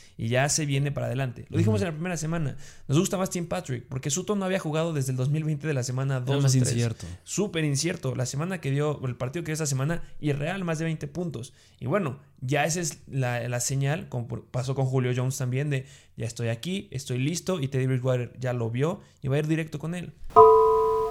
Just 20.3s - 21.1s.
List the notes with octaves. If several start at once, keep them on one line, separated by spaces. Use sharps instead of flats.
A4 F5 B5 C6 D#6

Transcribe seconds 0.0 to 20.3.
y ya se viene para adelante. Lo dijimos en la primera semana. Nos gusta más Tim Patrick porque Sutton no había jugado desde el 2020 de la semana 2. Más incierto. Súper incierto. La semana que dio, el partido que dio esa semana, Irreal, más de 20 puntos. Y bueno, ya esa es la, señal, como pasó con Julio Jones también, de ya estoy aquí, estoy listo y Teddy Bridgewater ya lo vio y va a ir directo con él.